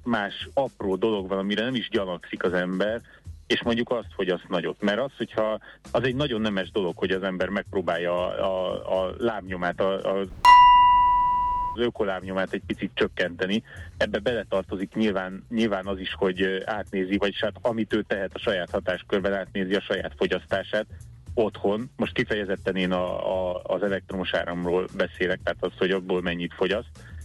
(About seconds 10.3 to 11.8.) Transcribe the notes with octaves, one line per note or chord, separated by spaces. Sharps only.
B5